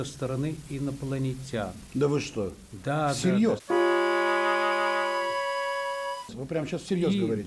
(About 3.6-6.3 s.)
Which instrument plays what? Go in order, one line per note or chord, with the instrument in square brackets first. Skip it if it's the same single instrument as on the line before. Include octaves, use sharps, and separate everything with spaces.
[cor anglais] G#3 [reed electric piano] F4 G4 [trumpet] C#5 [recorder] B5